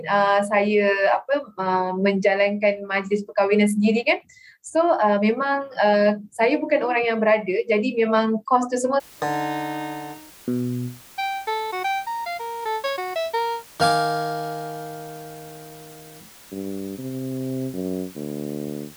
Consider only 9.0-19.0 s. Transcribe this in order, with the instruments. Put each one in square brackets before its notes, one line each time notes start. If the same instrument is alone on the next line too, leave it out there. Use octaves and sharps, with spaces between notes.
[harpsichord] D3 [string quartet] D#4
[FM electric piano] B2
[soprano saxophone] G5
A4
F#4
G5
A#5
F5
A#4
A4
C#5
F#4
E5
A#4
[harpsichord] D#3 F5 G#5 D6
[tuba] G2
C3
F#2
D2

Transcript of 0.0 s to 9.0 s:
uh, saya apa uh, menjalankan majlis perkahwinan sendiri kan. So uh, memang uh, saya bukan orang yang berada jadi memang kos tu semua